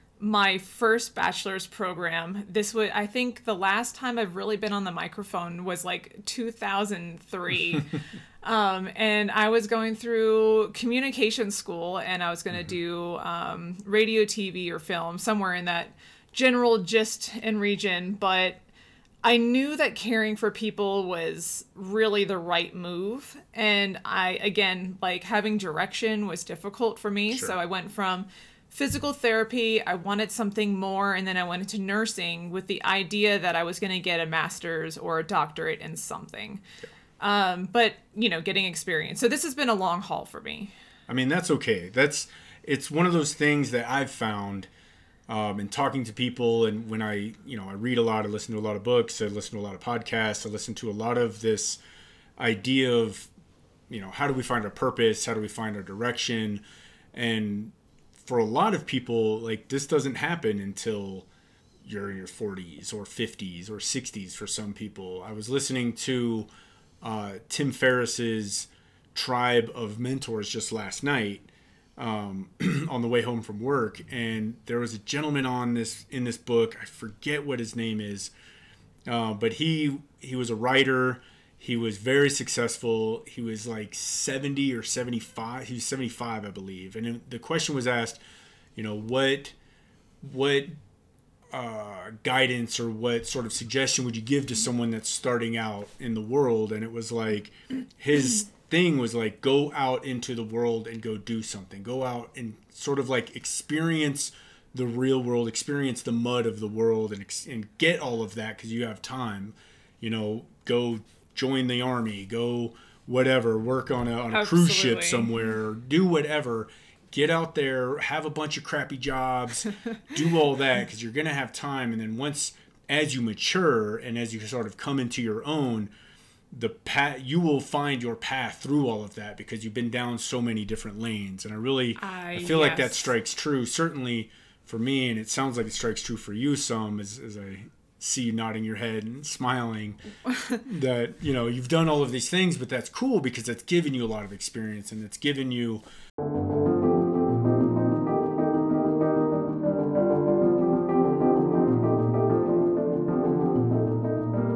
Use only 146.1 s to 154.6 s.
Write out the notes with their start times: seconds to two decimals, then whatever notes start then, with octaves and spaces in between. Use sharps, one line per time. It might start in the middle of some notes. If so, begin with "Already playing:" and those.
146.18 D3 A3
146.34 G2
146.50 D3 A3
146.66 F3
146.81 A3 C4 G4
146.97 F3
147.13 A3 C4 G4
147.28 A#2
147.44 F3 C4 D#4 G4
147.60 A#2
147.75 F3 C4 D#4 G4
147.91 D#3
148.07 A3 D#4 G4
148.22 D#3
148.38 A3 D#4 G4
148.54 D#3
148.69 A#3 D#4 G4
148.85 D#3
149.00 A#3 D#4 G4
149.16 D#3
149.32 G3 D4
149.48 D#3
149.63 G3 D4
149.78 D3
149.95 G3 D4 F4
150.10 D3
150.26 G3 D4 F4
150.41 F3
150.57 C4 G4
150.73 F3
150.89 C4 G4
151.04 D3
151.20 F3 C4 D#4 G4
151.36 D3
151.51 F3 C4 D#4 G4
151.67 A#2
151.83 A3 D#4 G4
151.98 A#2
152.14 A3 D#4 G4
152.30 F3
152.45 A3 D4 F4
152.61 F3
152.76 A3 D4 F4
152.92 D3
153.08 F3 C4 G4
153.24 D3
153.39 F3 C4 G4
153.55 A#2
153.71 A3 D#4
153.86 A#2
154.02 A3 D#4
154.18 A#2
154.33 G3 A#3